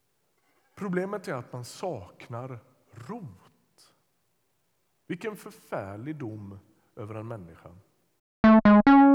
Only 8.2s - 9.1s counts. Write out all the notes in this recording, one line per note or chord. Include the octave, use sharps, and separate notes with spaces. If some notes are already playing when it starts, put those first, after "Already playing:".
A3
G#3
C#4